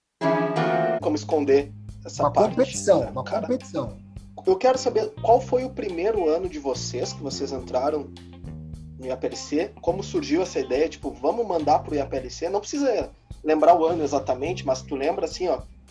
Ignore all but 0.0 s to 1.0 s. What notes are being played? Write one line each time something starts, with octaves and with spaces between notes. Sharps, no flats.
E3 F3 C#4 D4 E4 G#4
E3 A3 A#3 C4 F4 F#4